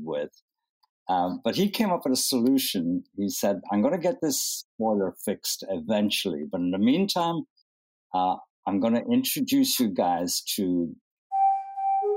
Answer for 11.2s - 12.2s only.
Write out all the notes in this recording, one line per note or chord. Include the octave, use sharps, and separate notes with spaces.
G5
G5
G#4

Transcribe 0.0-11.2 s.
with. Um, but he came up with a solution. He said, I'm going to get this boiler fixed eventually. But in the meantime, uh, I'm going to introduce you guys to